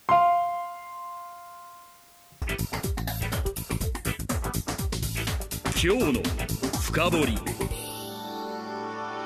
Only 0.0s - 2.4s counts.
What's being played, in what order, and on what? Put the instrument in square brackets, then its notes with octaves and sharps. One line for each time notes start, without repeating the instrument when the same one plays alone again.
[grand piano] F5 C6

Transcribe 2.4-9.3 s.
今日の深掘り